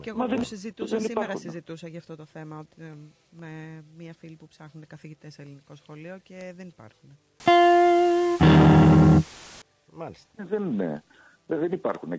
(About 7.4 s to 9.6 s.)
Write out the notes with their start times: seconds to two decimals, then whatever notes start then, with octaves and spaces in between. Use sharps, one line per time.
7.48 F4
8.41 E2 D#3 G3